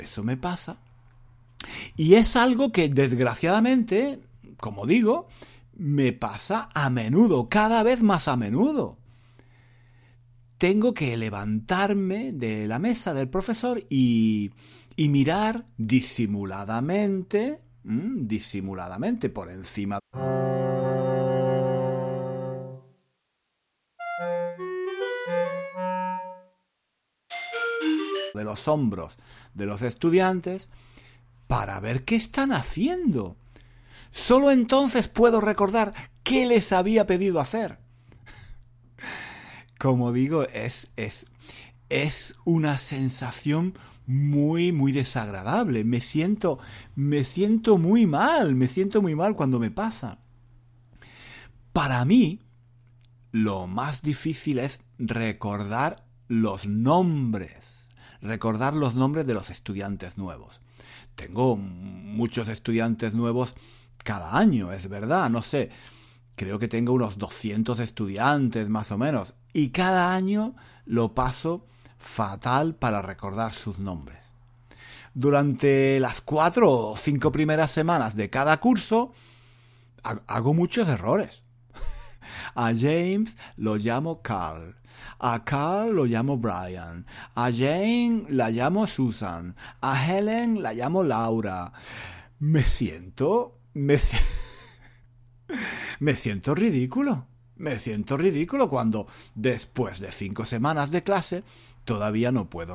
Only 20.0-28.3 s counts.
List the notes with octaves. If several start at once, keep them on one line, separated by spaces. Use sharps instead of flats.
C3 F#3
F5
F3
F#4
G4
B4
F3
C#5
F#3
F5
A#4
D#4
G4
D5